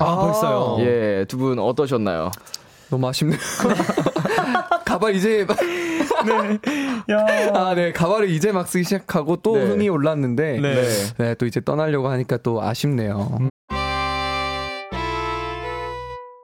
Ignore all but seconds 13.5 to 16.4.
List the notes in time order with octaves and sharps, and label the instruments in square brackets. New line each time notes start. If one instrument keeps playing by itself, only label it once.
[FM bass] C#2 [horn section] C4 C5 [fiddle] G4 D5
[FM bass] B1 [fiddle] E4 [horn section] F4 A4
[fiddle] B4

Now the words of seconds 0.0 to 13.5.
아, 벌써요. 예, 두 분 어떠셨나요? 너무 아쉽네요. 가발 이제 막- 야. 아, 네. 가발을 이제 막 쓰기 시작하고 또 네. 흥이 올랐는데 네. 네. 또 이제 떠나려고 하니까 또 아쉽네요.